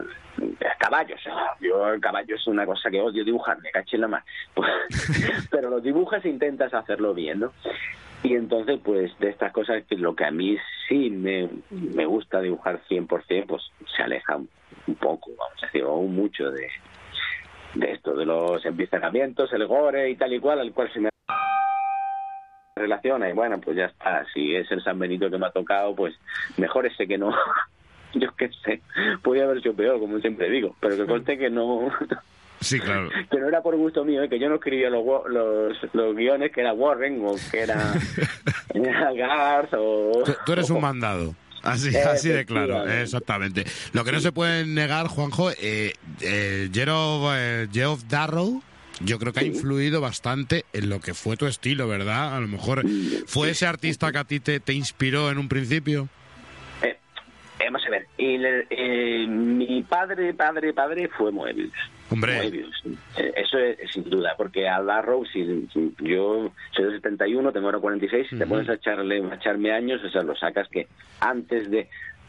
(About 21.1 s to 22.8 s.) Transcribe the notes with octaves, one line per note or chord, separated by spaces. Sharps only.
G5 D#6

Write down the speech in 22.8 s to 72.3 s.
relaciona. Y bueno, pues ya está, si es el San Benito que me ha tocado, pues mejor ese que no. Yo qué sé, podía haber sido peor, como siempre digo, pero que conste que no. Sí, claro. Que no era por gusto mío, ¿eh? que yo no escribía los, los, los guiones, que era Warren o que era, Garth o... Tú, eres un mandado. Así, así de claro, exactamente. Lo que no se puede negar, Juanjo, eh, eh, Geoff Darrow, yo creo que ha influido bastante en lo que fue tu estilo, ¿verdad? A lo mejor fue ese artista que a ti te, te inspiró en un principio. Eh, vamos a ver, eh, mi padre, padre, padre fue Moebius. Hombre. Eh, eso es, sin duda, porque a si, yo soy de 71, tengo ahora 46, si te pones a, echarle, a echarme años, o sea, lo sacas que antes de,